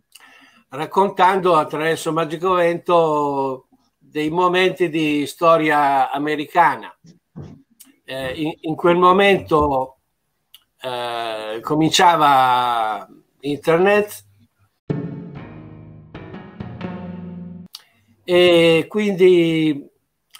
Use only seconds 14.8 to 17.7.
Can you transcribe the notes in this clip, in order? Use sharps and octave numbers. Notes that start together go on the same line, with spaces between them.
C#3 F3 A3 C#4
G#1 D#2 A#2
F#1 G#2 E3
F#3 G#3
F2 G#2 B2 F#3
F#2 F3 G3 A#3